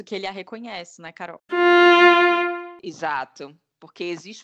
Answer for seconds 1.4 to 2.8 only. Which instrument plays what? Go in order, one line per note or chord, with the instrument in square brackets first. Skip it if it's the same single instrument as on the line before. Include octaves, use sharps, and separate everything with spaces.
[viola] F4